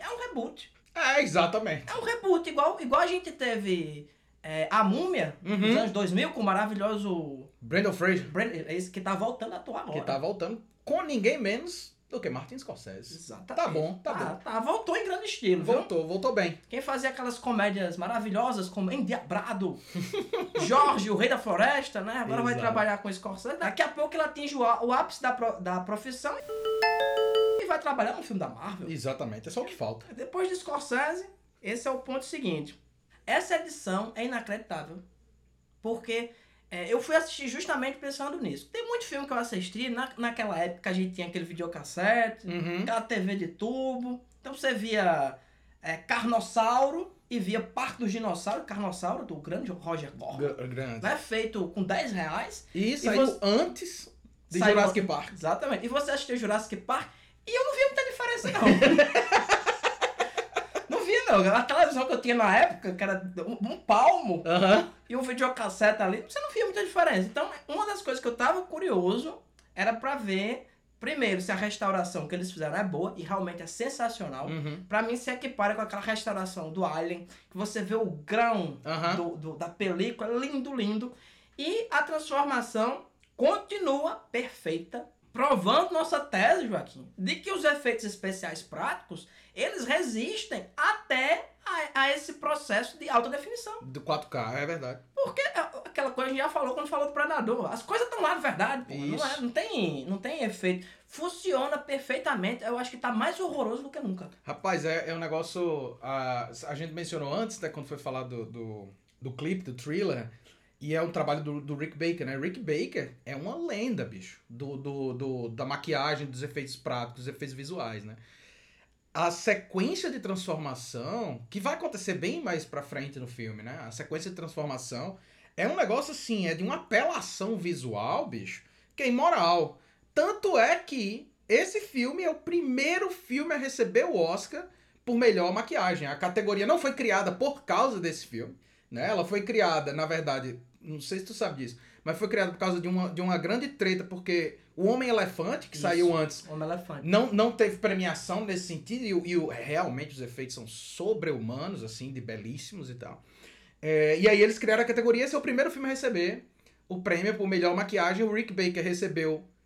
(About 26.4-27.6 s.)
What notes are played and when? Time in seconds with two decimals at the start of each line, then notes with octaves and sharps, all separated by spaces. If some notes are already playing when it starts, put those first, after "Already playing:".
Already playing: D5
26.49 A4
26.65 A4
26.82 F5 A5 A6
27.00 C#5
27.17 A4
27.35 A4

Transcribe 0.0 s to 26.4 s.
é um reboot. É, exatamente. É um reboot, igual, igual a gente teve é, A Múmia, Uhum. nos anos 2000, com o maravilhoso. Brandon Fraser, Brand- Esse que tá voltando a atuar agora. que tá voltando com ninguém menos do que Martin Scorsese. Exatamente. Tá bom, tá bom. Tá, voltou em grande estilo, viu? Voltou, voltou bem. Quem fazia aquelas comédias maravilhosas como Endiabrado, Jorge, o Rei da Floresta, né? Agora vai Exato. trabalhar com Scorsese. Daqui a pouco ele atinge o ápice da, pro- da profissão